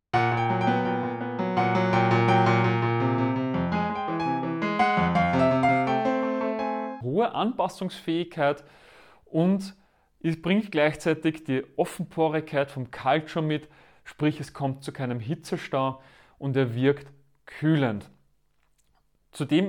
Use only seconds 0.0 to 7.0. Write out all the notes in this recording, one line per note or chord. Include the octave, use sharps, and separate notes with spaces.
A#2 F#5
A#2
G5
F#3
G5
B3
A#2 G5
A#2
B3
F#3
A#2 F#5
F#3
A#2 G5
A#2
F#3 G5
A#2
A#2
A#2
C3
C3
C3
F2
G#3 G#5
G#3
G5
E3
G#5
C3
E3
G#3
G#3 F#5
F2
F2 F5
C3
E5
C3
F5
C3
A3 G5
C4
A3
A3
C4 G#5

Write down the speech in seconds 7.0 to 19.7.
hohe Anpassungsfähigkeit und es bringt gleichzeitig die Offenporigkeit vom Kaltschaum mit, sprich es kommt zu keinem Hitzestau und er wirkt kühlend. Zudem